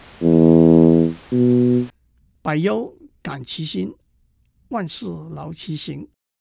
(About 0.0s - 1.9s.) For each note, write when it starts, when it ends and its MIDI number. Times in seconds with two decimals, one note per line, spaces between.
0.23 1.06 40
1.32 1.79 47